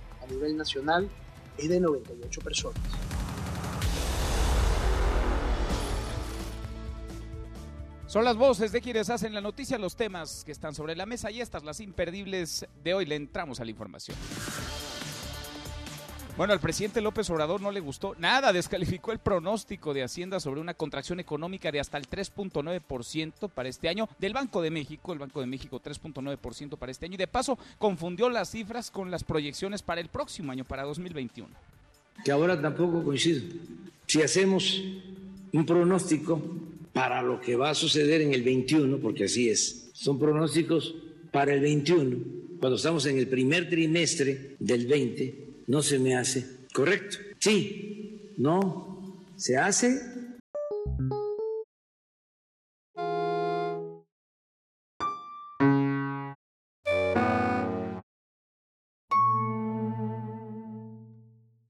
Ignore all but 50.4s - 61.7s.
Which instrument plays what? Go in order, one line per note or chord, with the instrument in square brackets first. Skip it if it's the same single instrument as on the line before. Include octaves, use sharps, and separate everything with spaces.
[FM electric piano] D5
G#4
C2
C3
G#4
A4
[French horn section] E3 G#4 [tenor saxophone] F4
[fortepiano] D6
C#3
[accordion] F#2 [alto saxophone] D5
[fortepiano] A2 [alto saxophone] B3
[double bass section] A#2 A3 [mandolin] C#6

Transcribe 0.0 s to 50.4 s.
a nivel nacional es de 98 personas. Son las voces de quienes hacen la noticia, los temas que están sobre la mesa y estas las imperdibles de hoy. Le entramos a la información. Bueno, al presidente López Obrador no le gustó nada, descalificó el pronóstico de Hacienda sobre una contracción económica de hasta el 3.9% para este año del Banco de México, el Banco de México 3.9% para este año y de paso confundió las cifras con las proyecciones para el próximo año, para 2021. que ahora tampoco coincido. Si hacemos un pronóstico para lo que va a suceder en el 21, porque así es, son pronósticos para el 21, cuando estamos en el primer trimestre del 20, no se me hace correcto. Sí, no, se hace